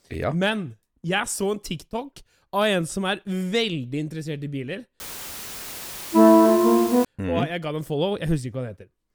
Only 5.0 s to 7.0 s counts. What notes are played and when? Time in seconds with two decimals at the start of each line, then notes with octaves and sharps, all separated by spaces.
6.15 A3 E4
6.47 F4
6.62 A#3
6.90 B3